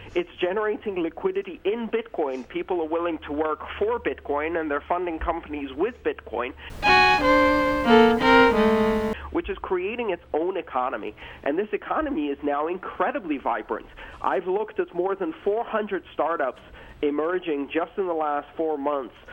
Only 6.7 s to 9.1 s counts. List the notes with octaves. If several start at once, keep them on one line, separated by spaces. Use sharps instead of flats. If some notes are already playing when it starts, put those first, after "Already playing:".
F#4 G#5
D4 C5
A#3 A4
C4 A#4
G#3 A3